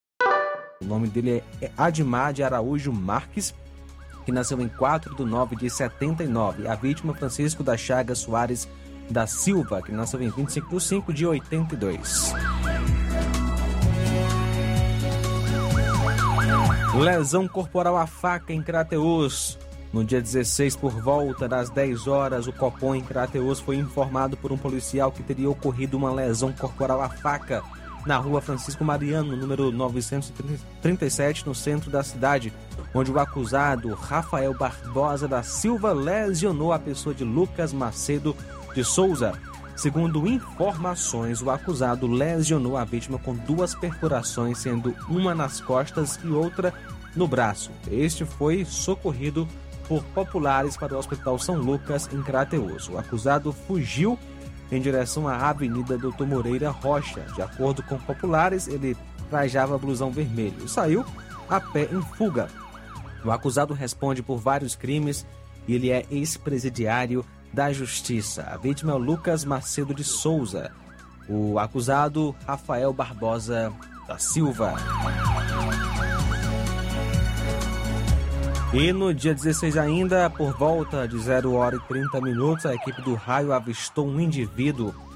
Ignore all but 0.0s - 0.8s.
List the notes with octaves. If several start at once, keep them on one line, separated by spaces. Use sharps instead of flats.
B4
G4
D5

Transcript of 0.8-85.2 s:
O nome dele é Admar de Araújo Marques, que nasceu em 4 de 9 de 79. A vítima, Francisco da Chaga Soares da Silva, que nasceu em 25 de 5 de 82. Lesão corporal à faca em Crateus. No dia 16, por volta das 10 horas, o Copom em Crateus foi informado por um policial que teria ocorrido uma lesão corporal à faca na rua Francisco Mariano, número 937, no centro da cidade, onde o acusado Rafael Barbosa da Silva lesionou a pessoa de Lucas Macedo de Souza. Segundo informações, o acusado lesionou a vítima com duas perfurações, sendo uma nas costas e outra no braço. Este foi socorrido por populares para o Hospital São Lucas, em Crateus. O acusado fugiu em direção à Avenida Doutor Moreira Rocha. De acordo com populares, ele trajava blusão vermelho e saiu a pé em fuga. O acusado responde por vários crimes e ele é ex-presidiário da Justiça. A vítima é o Lucas Macedo de Souza. O acusado, Rafael Barbosa da Silva. E no dia 16 ainda, por volta de 0 hora e 30 minutos, a equipe do raio avistou um indivíduo